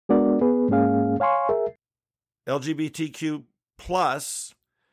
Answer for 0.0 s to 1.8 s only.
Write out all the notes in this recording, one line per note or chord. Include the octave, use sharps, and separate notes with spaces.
G#3 B3 D4 F#4 A#4 D5
B3 G#4 B4
G#2 G#3 A#3 C#4 G#4 F5
C#5 F5 G#5 C6 C#6
G#4 A#4 E5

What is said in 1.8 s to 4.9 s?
LGBTQ plus,